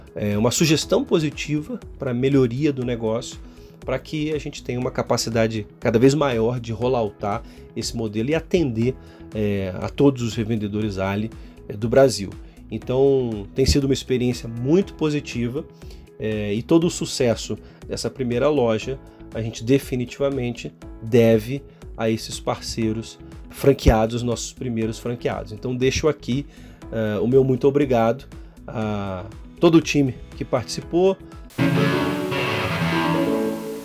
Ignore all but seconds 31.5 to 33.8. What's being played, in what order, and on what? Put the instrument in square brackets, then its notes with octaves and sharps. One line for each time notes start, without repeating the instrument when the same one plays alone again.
[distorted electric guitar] E2 [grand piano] C#3 E3
[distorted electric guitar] F#2 [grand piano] F#3 A3
[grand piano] D4 F#4
[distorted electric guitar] C#3
B2
A2
G#2
F#2
E2
E2
[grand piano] E4
D4
C#4 E4
A3 C#4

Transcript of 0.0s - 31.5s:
é, uma sugestão positiva para melhoria do negócio, para que a gente tenha uma capacidade cada vez maior de rolloutar esse modelo e atender é, a todos os revendedores Ali é, do Brasil. Então tem sido uma experiência muito positiva é, e todo o sucesso dessa primeira loja a gente definitivamente deve a esses parceiros franqueados, nossos primeiros franqueados. Então deixo aqui uh, o meu muito obrigado a todo o time que participou,